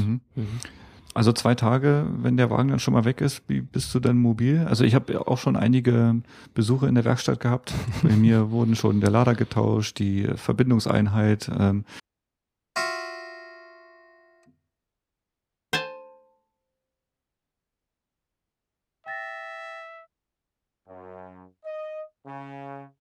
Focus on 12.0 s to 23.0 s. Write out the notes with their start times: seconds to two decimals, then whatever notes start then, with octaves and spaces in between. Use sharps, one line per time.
12.76 F4 F#4 E5 F#5
15.73 C5 G#5 A5
19.06 E5 G5 A6 A#6
20.88 F#2
21.64 D#5
22.26 C#3